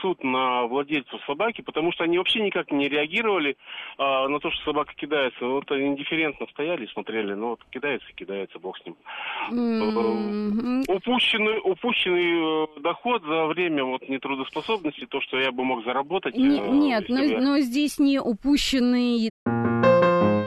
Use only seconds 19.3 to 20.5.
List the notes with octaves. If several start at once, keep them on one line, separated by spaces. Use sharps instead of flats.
A#2
A#2
F3 C5
F3 C5
G#2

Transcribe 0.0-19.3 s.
суд на владельцев собаки, потому что они вообще никак не реагировали а, на то, что собака кидается. Вот они индифферентно стояли и смотрели, ну вот кидается кидается, бог с ним. М, Упущенный, упущенный э, доход за время вот нетрудоспособности, то, что я бы мог заработать. Не- э, Нет, но, если бы- но здесь не упущенный